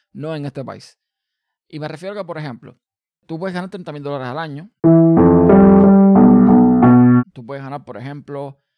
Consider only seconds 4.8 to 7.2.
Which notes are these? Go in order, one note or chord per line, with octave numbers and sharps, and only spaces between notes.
E3
F2
G3
G3
B1
B1
B2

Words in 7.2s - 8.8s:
Tú puedes ganar, por ejemplo,